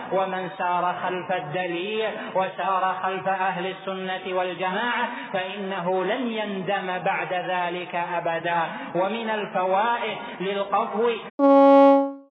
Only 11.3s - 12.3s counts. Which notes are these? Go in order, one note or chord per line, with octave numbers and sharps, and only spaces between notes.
C#4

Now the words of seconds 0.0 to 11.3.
ومن سار خلف الدليل وسار خلف أهل السنة والجماعة فإنه لن يندم بعد ذلك أبدا. ومن الفوائد للقفو